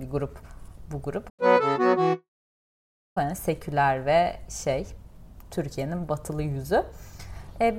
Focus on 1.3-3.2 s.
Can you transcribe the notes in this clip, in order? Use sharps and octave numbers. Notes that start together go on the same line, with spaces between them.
F#3 B3 B4
C#3 A4
F#3 B3 F#4
E3 F#4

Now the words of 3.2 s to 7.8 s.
hani seküler ve şey Türkiye'nin batılı yüzü. E,